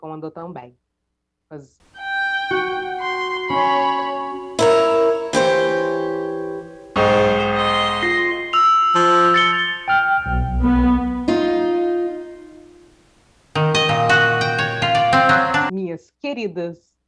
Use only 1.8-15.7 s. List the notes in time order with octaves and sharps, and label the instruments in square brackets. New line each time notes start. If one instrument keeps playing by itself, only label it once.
[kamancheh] G5
[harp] F#4
[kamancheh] C6
[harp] C#4 [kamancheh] C#5 B5
[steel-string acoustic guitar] E4 A#4 C#5
E3 G4 C5 C#5
[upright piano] B1 G#2 [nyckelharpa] C5 [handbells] G5 C#6
[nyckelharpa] D#5 C6
[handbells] F4 A#6 C7
[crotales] E6 F7
[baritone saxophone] F3
[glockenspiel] A6 C#7 G7
[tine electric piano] G5 F6
B1
[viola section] B3
[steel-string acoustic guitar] D#4 F4
[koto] D#3
D#5
A#2
F#4
G5
C#5
F4
D5
C4
F#3
D4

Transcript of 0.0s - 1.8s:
comandou tão bem. Com as